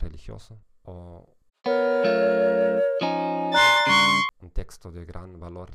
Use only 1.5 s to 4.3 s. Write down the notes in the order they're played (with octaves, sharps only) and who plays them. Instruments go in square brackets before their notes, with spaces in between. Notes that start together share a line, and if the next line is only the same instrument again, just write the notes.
[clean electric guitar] B3 [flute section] A#4 C#5
[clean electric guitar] F#2 A3 F4
[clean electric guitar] F3 C#4 D#4 [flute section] G#5
[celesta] D5 A#5 F#6 [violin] C6 A6
[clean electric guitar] G2 C#3 [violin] C6 C#6